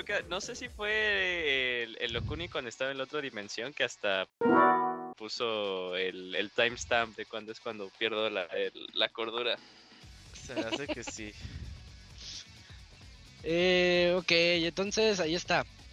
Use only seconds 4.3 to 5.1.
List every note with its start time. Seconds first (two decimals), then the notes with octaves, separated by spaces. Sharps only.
4.41 A#4
4.45 B3
4.49 E4
4.53 F#4
4.57 D5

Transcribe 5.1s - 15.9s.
puso el, el timestamp de cuando es cuando pierdo la, el- la cordura. Se me hace que sí. Eh, ok, entonces ahí está.